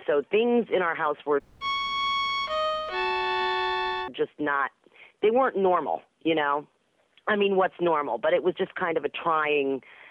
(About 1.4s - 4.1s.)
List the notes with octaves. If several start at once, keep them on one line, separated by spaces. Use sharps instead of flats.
C#6
D#5
F#4 A5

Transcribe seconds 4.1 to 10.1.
just not, they weren't normal, you know? I mean, what's normal? But it was just kind of a trying